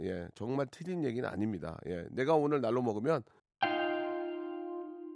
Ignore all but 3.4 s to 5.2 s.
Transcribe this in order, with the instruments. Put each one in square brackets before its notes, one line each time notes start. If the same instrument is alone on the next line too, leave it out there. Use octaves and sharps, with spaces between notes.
[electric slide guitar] D#4 F4 F5 G5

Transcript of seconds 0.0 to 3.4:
예, 정말 틀린 얘기는 아닙니다. 예, 내가 오늘 날로 먹으면